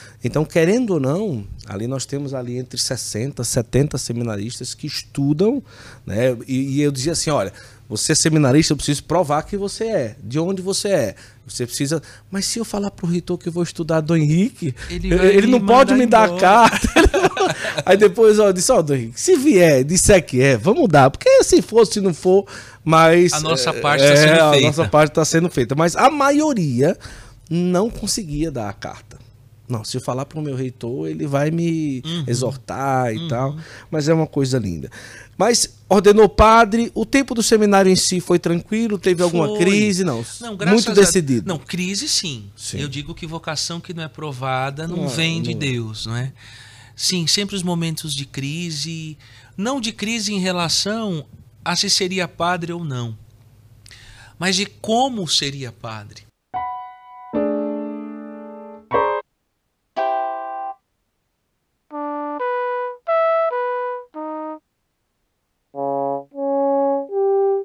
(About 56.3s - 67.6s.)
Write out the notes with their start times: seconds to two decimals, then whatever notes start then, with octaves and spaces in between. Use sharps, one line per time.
56.54 F#5 B5
57.33 A3 D4 G#4
58.91 G#4 C5 D5 A#5 B5 C#6
59.96 E4 G4 C5 G5
61.93 D4
62.40 B4
63.08 E5
63.51 B4
64.15 D#4
65.76 C#3
66.34 C#4
67.11 G4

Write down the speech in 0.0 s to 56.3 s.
Então, querendo ou não, ali nós temos ali entre 60 70 seminaristas que estudam. Né? E, e eu dizia assim: olha, você é seminarista, eu preciso provar que você é. De onde você é. Você precisa. Mas se eu falar pro reitor que eu vou estudar Dom Henrique, ele, ele não pode me dar a carta. Aí depois eu disse, ó, oh, se vier, disser que é, vamos dar. Porque se for, se não for, mas. A nossa parte está é, sendo feita. A nossa parte está sendo feita. Mas a maioria não conseguia dar a carta. Não, se eu falar para o meu reitor, ele vai me uhum. exortar e uhum. tal. Mas é uma coisa linda. Mas ordenou padre, o tempo do seminário em si foi tranquilo? Teve alguma foi. crise? Não, não muito decidido. A... Não, crise sim. sim. Eu digo que vocação que não é provada não, não vem de não. Deus, não é? Sim, sempre os momentos de crise, não de crise em relação a se seria padre ou não, mas de como seria padre.